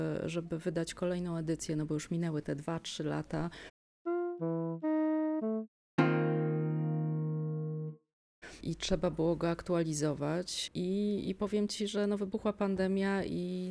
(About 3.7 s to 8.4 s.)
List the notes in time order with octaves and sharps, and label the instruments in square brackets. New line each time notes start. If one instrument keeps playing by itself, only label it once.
[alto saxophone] F4
E3
D#4
A3
[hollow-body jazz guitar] D#3 A#3 C4 F4